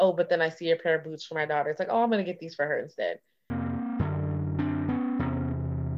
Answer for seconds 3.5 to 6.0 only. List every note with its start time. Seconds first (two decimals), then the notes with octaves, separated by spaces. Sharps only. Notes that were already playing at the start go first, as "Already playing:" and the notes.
Already playing: F2 C3 A#3 C4
3.99 F#2 D3
4.59 C4 D4
4.89 B3 C#4
5.19 E2 C3